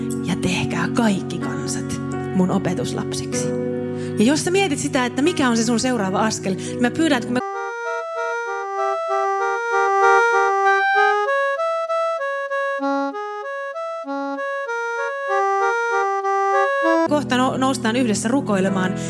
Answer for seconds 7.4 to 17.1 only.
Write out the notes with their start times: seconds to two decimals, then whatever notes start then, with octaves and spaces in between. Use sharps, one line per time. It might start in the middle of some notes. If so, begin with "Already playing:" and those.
Already playing: G4
7.54 A#4
7.86 E5
8.16 A#4
8.47 G4
8.78 E5
9.10 G4
9.40 A#4
9.72 G4
10.02 A#4
10.33 G4
10.65 G5
10.96 G#4
11.26 C#5
11.58 E5
11.89 E5
12.19 C#5
12.50 C#5
12.81 C#4
13.13 G#4
13.43 C#5
13.74 E5
14.06 C#4
14.36 C#5
14.67 A#4
14.98 C#5
15.29 G4
15.61 A#4
15.91 G4
16.23 G4
16.53 C#5
16.84 E4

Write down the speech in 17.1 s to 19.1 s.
kohta noustaan yhdessä rukoilemaan,